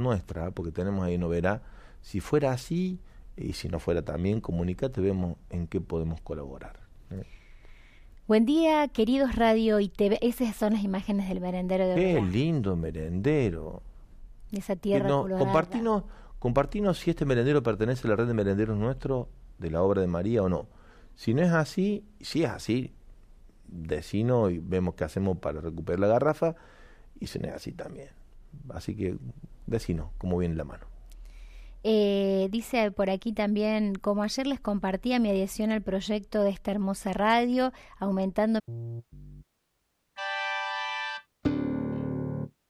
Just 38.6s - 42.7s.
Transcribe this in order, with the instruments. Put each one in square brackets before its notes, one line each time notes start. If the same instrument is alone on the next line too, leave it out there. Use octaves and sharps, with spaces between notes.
[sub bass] A#2
G1
[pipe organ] D5 G5 A5 B5
[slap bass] D1 D2 C4 D4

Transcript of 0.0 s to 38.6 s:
nuestra, porque tenemos ahí, no verá, Si fuera así, y si no fuera también, comunicate, vemos en qué podemos colaborar. ¿eh? Buen día, queridos radio y TV. Esas son las imágenes del merendero de Qué lindo merendero. De esa tierra no, compartinos, compartinos si este merendero pertenece a la red de merenderos nuestro, de la obra de María o no. Si no es así, si es así, decino y vemos qué hacemos para recuperar la garrafa, y es así también. Así que decino cómo viene la mano. Eh, dice por aquí también, como ayer les compartía mi adhesión al proyecto de esta hermosa radio, aumentando